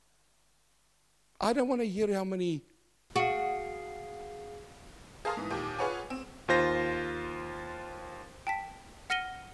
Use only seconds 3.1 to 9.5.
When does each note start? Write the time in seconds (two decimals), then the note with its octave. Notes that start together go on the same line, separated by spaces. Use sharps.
3.16 F#4 G#4 F5
5.25 G#4 A#4 F5 A5 C6 D#6
5.37 G#2 E3
5.50 D#2 A#2 G4
5.78 F4 G#4 B4 C#5 F#5 G#5
6.10 C4
6.48 D#2 F4 C5 A#6
8.47 G5 A5 B6
9.10 F#5 F6 A#6 C#7 D#7 G7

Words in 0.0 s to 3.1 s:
I don't want to hear how many,